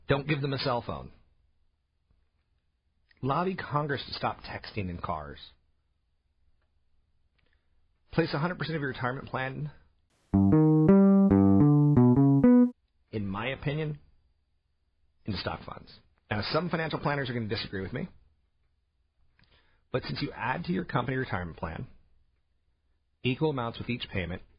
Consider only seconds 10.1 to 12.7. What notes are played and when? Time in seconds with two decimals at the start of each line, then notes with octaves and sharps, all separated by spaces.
10.34 G2
10.52 D#3
10.89 G3
11.31 G2
11.60 D3
11.97 B2
12.17 C#3
12.44 B3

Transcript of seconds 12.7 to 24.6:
in my opinion, into stock funds. Now, some financial planners are going to disagree with me, but since you add to your company retirement plan equal amounts with each payment,